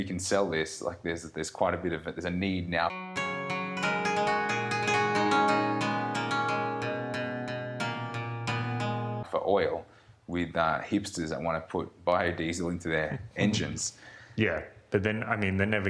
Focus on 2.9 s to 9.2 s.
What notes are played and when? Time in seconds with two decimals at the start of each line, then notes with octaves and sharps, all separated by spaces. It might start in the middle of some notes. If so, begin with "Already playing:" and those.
Already playing: F#3
3.16 C#3 C#5
3.50 F#3
3.77 B4
3.83 G#3 A#4
4.05 G#4
4.16 G#3
4.27 F#4
4.49 A#2 G#4
4.71 G#4
4.82 G#3 G#4
4.94 F#4
5.15 G#3 D#4
5.31 C#4
5.48 A#2 D#4
5.81 G#3 B3
6.15 A#2 A#3
6.31 C#4
6.48 G#3
6.82 B2
7.14 B2
7.48 B2
7.80 A#2 A#3
8.14 A#2
8.47 A#2 B3
8.80 G#3